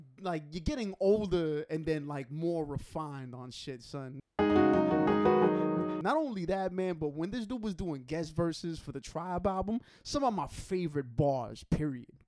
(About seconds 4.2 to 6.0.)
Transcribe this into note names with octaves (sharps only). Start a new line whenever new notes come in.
G#3 D#4 G#4
D#4
C#3 F#4
F#3 D#4
D#3 F#4
G#3 D#4 G#4
D#3 F#4 B4
F#3 D#4 G#4
D#3
F#3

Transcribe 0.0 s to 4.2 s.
like you're getting older and then like more refined on shit son.